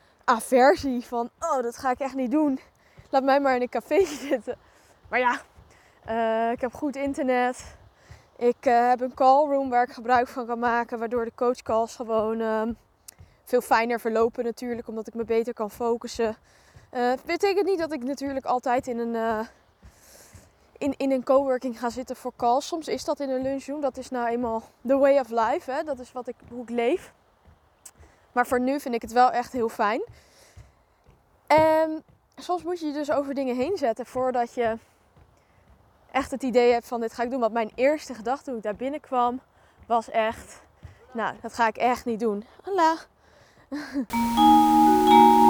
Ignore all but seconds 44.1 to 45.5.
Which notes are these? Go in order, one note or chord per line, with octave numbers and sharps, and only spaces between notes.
A#3
D#4 G#5
A#3
F#4
G#5
A#3 A#5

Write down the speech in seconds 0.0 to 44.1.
aversie van, oh, dat ga ik echt niet doen. Laat mij maar in een café zitten. Maar ja, uh, ik heb goed internet. Ik uh, heb een callroom waar ik gebruik van kan maken, waardoor de coachcalls gewoon uh, veel fijner verlopen natuurlijk, omdat ik me beter kan focussen. Uh, betekent niet dat ik natuurlijk altijd in een, in, in een coworking ga zitten voor calls. Soms is dat in een lunchroom. Dat is nou eenmaal the way of life. Hè? Dat is wat ik, hoe ik leef. Maar voor nu vind ik het wel echt heel fijn. En soms moet je je dus over dingen heen zetten voordat je echt het idee hebt van dit ga ik doen. Want mijn eerste gedachte toen ik daar binnenkwam was echt, nou dat ga ik echt niet doen. Hola.